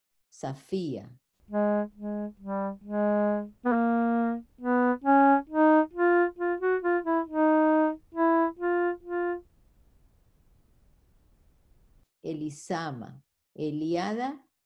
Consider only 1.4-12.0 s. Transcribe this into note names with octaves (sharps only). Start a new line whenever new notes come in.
G#3
G#3
G3
G#3
B3
A#3
B3
C#4
D#4
F4
F4
F#4
F4
E4
D#4
E4
F4
F4